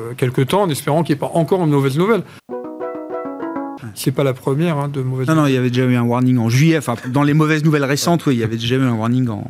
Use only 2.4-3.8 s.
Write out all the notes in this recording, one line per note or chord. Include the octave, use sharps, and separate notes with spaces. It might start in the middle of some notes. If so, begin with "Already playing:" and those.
B3 F#4 B4
D#4
F#4 B4 E5
D#4
F#4 B4 E5
C#4
E4 A#4
C#4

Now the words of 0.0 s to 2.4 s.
quelques temps, en espérant qu'il n'y ait pas encore une mauvaise nouvelle.